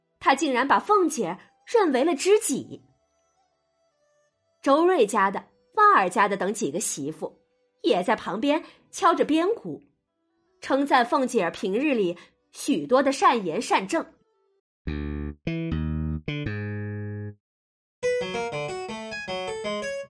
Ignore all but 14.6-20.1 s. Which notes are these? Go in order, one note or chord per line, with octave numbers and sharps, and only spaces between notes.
D2
E3
D#2
D3
G#2
B4
F#3
A#3
D3
F#4
A3
G#5
F#3
A4
G#3
C#5